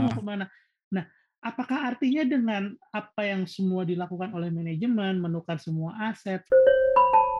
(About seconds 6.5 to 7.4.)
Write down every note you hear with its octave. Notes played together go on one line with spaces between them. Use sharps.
C5
C#5
B5
A5